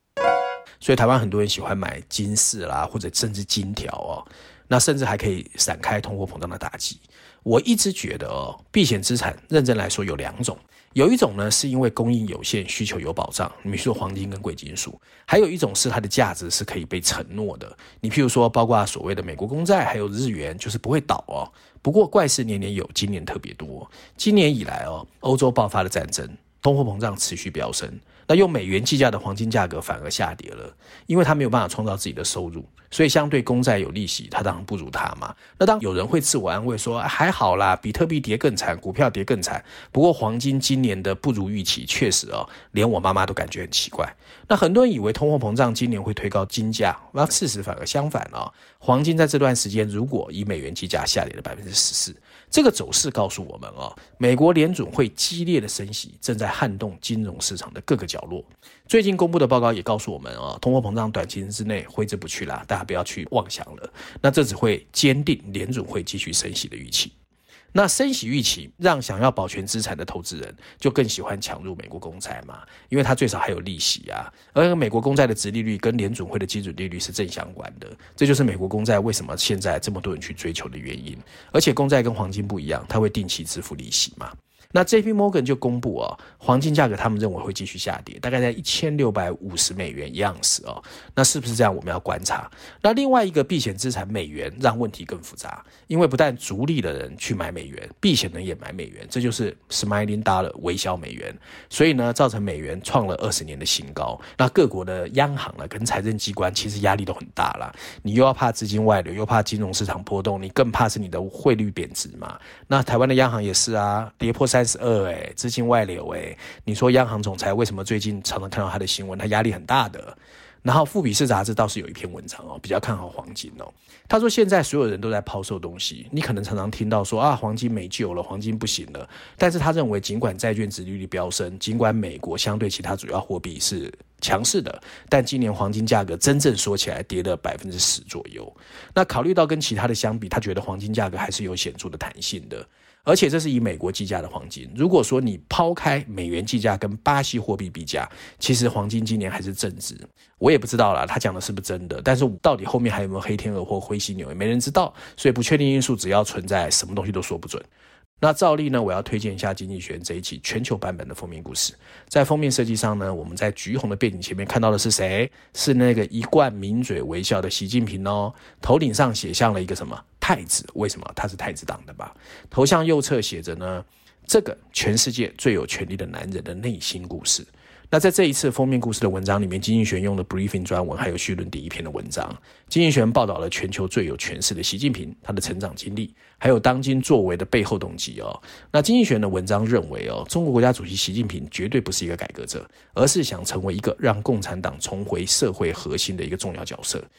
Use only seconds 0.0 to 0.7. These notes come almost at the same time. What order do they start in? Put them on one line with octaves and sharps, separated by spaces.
C#5 B4 F5 F#5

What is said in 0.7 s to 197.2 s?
所以台湾很多人喜欢买金饰啦，或者甚至金条哦。那甚至还可以闪开通货膨胀的打击。我一直觉得哦，避险资产认真来说有两种。有一种呢，是因为供应有限，需求有保障，你比如说黄金跟贵金属；还有一种是它的价值是可以被承诺的，你譬如说，包括所谓的美国公债，还有日元，就是不会倒哦。不过怪事年年有，今年特别多。今年以来哦，欧洲爆发了战争，通货膨胀持续飙升。那用美元计价的黄金价格反而下跌了，因为它没有办法创造自己的收入，所以相对公债有利息，它当然不如它嘛。那当有人会自我安慰说还好啦，比特币跌更惨，股票跌更惨。不过黄金今年的不如预期，确实哦，连我妈妈都感觉很奇怪。那很多人以为通货膨胀今年会推高金价，那事实反而相反哦。黄金在这段时间如果以美元计价下跌了百分之十四，这个走势告诉我们啊，美国联准会激烈的升息正在撼动金融市场的各个角落，最近公布的报告也告诉我们啊，通货膨胀短期之内挥之不去啦，大家不要去妄想了。那这只会坚定联准会继续升息的预期。那升息预期让想要保全资产的投资人就更喜欢抢入美国公债嘛，因为他最少还有利息啊。而美国公债的殖利率跟联准会的基准利率是正相关的，这就是美国公债为什么现在这么多人去追求的原因。而且公债跟黄金不一样，它会定期支付利息嘛。那 J.P. Morgan 就公布哦，黄金价格他们认为会继续下跌，大概在一千六百五十美元一盎司哦。那是不是这样？我们要观察。那另外一个避险资产美元让问题更复杂，因为不但逐利的人去买美元，避险人也买美元，这就是 Smiling Dollar 微笑美元。所以呢，造成美元创了二十年的新高。那各国的央行呢，跟财政机关其实压力都很大啦。你又要怕资金外流，又怕金融市场波动，你更怕是你的汇率贬值嘛。那台湾的央行也是啊，跌破三。三十二哎，资金外流哎，你说央行总裁为什么最近常常看到他的新闻？他压力很大的。然后富比士杂志倒是有一篇文章哦，比较看好黄金哦。他说现在所有人都在抛售东西，你可能常常听到说啊，黄金没救了，黄金不行了。但是他认为，尽管债券值利率飙升，尽管美国相对其他主要货币是强势的，但今年黄金价格真正说起来跌了百分之十左右。那考虑到跟其他的相比，他觉得黄金价格还是有显著的弹性的。而且这是以美国计价的黄金。如果说你抛开美元计价跟巴西货币比价，其实黄金今年还是正值。我也不知道啦，他讲的是不是真的？但是到底后面还有没有黑天鹅或灰犀牛，也没人知道。所以不确定因素只要存在，什么东西都说不准。那照例呢，我要推荐一下《经济学人》这一期全球版本的封面故事。在封面设计上呢，我们在橘红的背景前面看到的是谁？是那个一贯抿嘴微笑的习近平哦。头顶上写上了一个什么？太子？为什么？他是太子党的吧？头像右侧写着呢，这个全世界最有权力的男人的内心故事。那在这一次封面故事的文章里面，经济学人用了 briefing 专文，还有绪论第一篇的文章。经济学人报道了全球最有权势的习近平，他的成长经历，还有当今作为的背后动机哦。那经济学人的文章认为哦，中国国家主席习近平绝对不是一个改革者，而是想成为一个让共产党重回社会核心的一个重要角色，